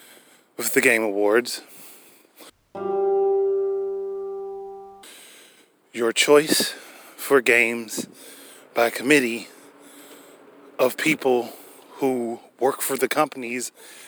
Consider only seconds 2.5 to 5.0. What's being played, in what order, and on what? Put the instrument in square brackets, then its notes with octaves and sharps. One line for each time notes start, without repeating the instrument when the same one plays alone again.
[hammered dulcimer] G3 F5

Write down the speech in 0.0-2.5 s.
with the Game Awards.